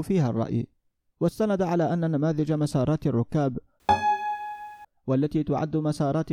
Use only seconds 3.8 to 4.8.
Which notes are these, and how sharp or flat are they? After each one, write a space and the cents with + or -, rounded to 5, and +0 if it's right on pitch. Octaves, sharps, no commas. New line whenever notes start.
G#5 +10